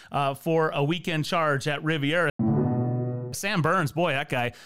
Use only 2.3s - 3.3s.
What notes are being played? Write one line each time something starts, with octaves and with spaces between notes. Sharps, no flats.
A2
D3
B2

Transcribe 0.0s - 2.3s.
uh, for a weekend charge at Riviera.